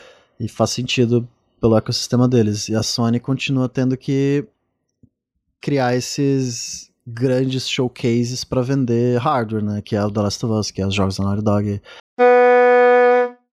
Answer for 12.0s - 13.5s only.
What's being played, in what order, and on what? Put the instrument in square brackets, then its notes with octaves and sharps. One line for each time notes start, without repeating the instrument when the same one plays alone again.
[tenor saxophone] B3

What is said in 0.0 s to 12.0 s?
E faz sentido pelo ecossistema deles. E a Sony continua tendo que criar esses grandes showcases para vender hardware, né? Que é o The Last of Us, que é os jogos da Naughty Dog,